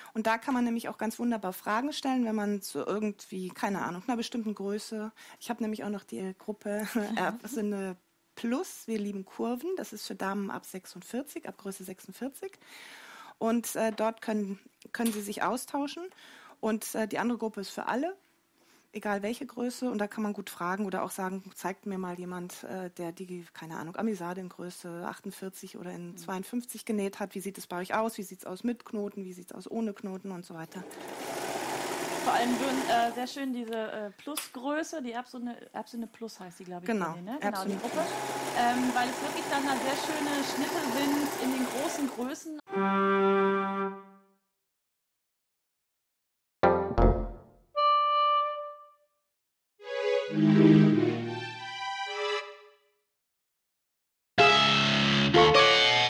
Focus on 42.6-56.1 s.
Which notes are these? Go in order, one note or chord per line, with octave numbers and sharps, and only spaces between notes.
G3 G4
F2 F3 G3
F1 D2 A#2
D5
G#4 B4 C#5
D#3 G#3 D#4 E4 G4
A#2 F4 F#4
G5 A5
G5 B5
G#4 D5 B5 D6 E6
C#2 G#4 E5 F5
D#2 F4 A4 C#6
C#5 D#5 F#5 D6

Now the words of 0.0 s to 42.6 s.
Und da kann man nämlich auch ganz wunderbar Fragen stellen, wenn man zu irgendwie, keine Ahnung, einer bestimmten Größe. Ich habe nämlich auch noch die Gruppe Erbsinne Plus, wir lieben Kurven. Das ist für Damen ab 46, ab Größe 46. Und äh, dort können, können sie sich austauschen. Und äh, die andere Gruppe ist für alle, egal welche Größe. Und da kann man gut fragen oder auch sagen, zeigt mir mal jemand, äh, der die, keine Ahnung, Amisade in Größe 48 oder in 52 genäht hat. Wie sieht es bei euch aus? Wie sieht es aus mit Knoten? Wie sieht es aus ohne Knoten und so weiter? Vor allem äh, sehr schön diese äh, Plusgröße, die Erbsünde, Erbsünde Plus heißt die, glaube ich. Genau, die, ne? genau die Gruppe. Ähm, weil es wirklich dann da sehr schöne Schnitte sind in den großen Größen.